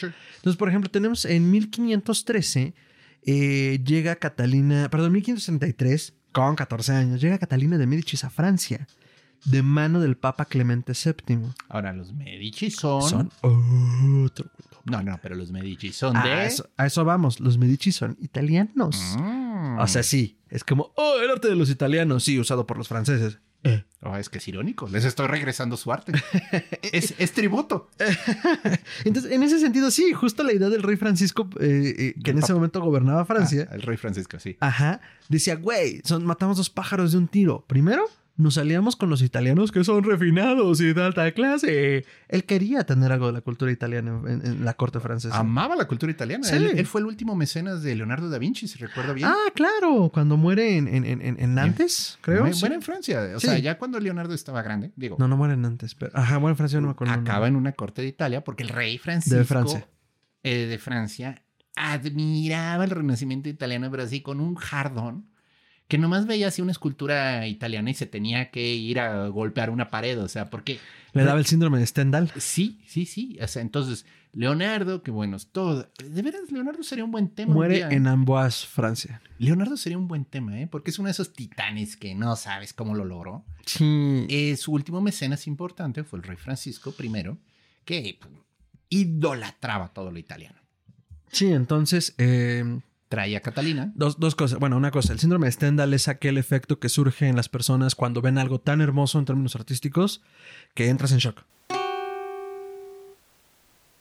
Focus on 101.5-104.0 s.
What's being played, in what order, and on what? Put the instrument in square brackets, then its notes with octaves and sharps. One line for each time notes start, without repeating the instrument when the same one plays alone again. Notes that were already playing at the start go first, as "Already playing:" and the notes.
[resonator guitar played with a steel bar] F#4 G4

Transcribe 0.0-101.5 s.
Entonces, por ejemplo, tenemos en 1513, eh, llega Catalina, perdón, 1563, con 14 años, llega Catalina de Médicis a Francia, de mano del Papa Clemente VII. Ahora, los Medici son. Son otro. No, no, pero los Medici son de. eso, a eso vamos, los Medici son italianos. Mm. O sea, sí, es como, oh, el arte de los italianos, sí, usado por los franceses. Eh. Oh, es que es irónico. Les estoy regresando su arte. es, es tributo. Entonces, en ese sentido, sí, justo la idea del rey Francisco, eh, eh, que en ese momento gobernaba Francia, Ah, el rey Francisco, sí. ajá, decía, güey, son, matamos dos pájaros de un tiro. Primero, nos aliamos con los italianos que son refinados y de alta clase. Él quería tener algo de la cultura italiana en, en la corte francesa. Amaba la cultura italiana. Sí. Él, él fue el último mecenas de Leonardo da Vinci, si recuerdo bien. Ah, claro, cuando muere en, en, en, en Nantes, creo. Sí. Muere en Francia. O Sí. sea, ya cuando Leonardo estaba grande, digo, No, no muere en Nantes, pero. Ajá, muere en Francia, no me acuerdo. acaba en una corte de Italia porque el rey Francisco De Francia. eh, de Francia admiraba el renacimiento italiano, pero así con un jardón que nomás veía así una escultura italiana y se tenía que ir a golpear una pared, o sea, porque Le daba el síndrome de Stendhal. sí, sí, sí, o sea, entonces Leonardo, que bueno, es todo, de veras Leonardo sería un buen tema. Muere en Amboise, Francia. Leonardo sería un buen tema, ¿eh? Porque es uno de esos titanes que no sabes cómo lo logró. Sí. Eh, su último mecenas importante fue el rey Francisco I, que idolatraba todo lo italiano. Sí, entonces. eh, Traía a Catalina. dos, dos cosas. Bueno, una cosa. El síndrome de Stendhal es aquel efecto que surge en las personas cuando ven algo tan hermoso en términos artísticos que entras en shock.